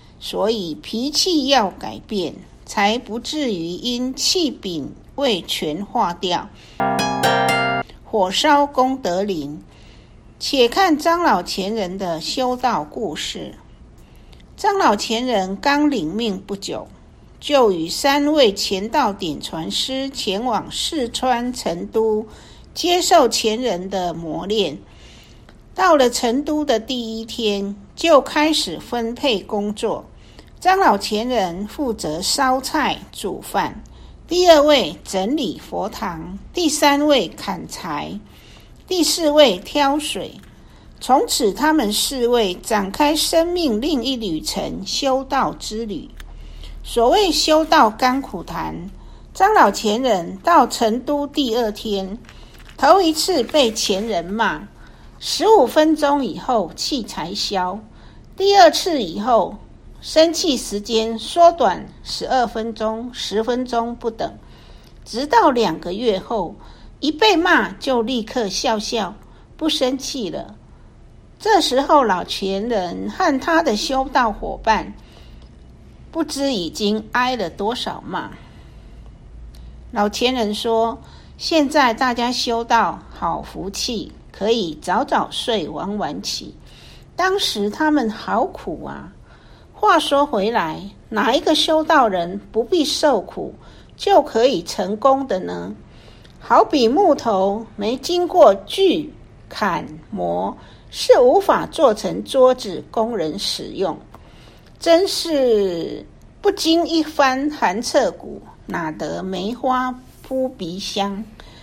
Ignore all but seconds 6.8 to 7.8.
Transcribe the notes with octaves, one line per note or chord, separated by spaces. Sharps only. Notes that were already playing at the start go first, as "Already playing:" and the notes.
Already playing: C3 G3 A#3 F5
G#5
C3 G3 A#3 G5
F5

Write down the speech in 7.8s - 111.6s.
火烧功德林。且看张老前人的修道故事。张老前人刚领命不久，就与三位前道点传师前往四川成都，接受前人的磨练。到了成都的第一天，就开始分配工作。张老前人负责烧菜煮饭，第二位整理佛堂，第三位砍柴，第四位挑水。从此，他们四位展开生命另一旅程——修道之旅。所谓修道甘苦谈，张老前人到成都第二天，头一次被前人骂，十五分钟以后气才消；第二次以后，生气时间缩短十二分钟、十分钟不等，直到两个月后，一被骂就立刻笑笑，不生气了。这时候，老前人和他的修道伙伴。不知已经挨了多少骂。老前人说：“现在大家修道好福气，可以早早睡，晚晚起。当时他们好苦啊。”话说回来，哪一个修道人不必受苦就可以成功的呢？好比木头没经过锯、砍、磨，是无法做成桌子供人使用。真是不经一番寒彻骨，哪得梅花扑鼻香？